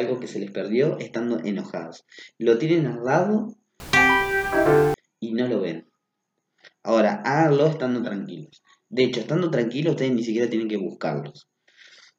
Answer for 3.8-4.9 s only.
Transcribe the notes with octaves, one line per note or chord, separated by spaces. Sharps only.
C3 G4 F#5 G#5
B5
D#4 E4
D3 F4 A4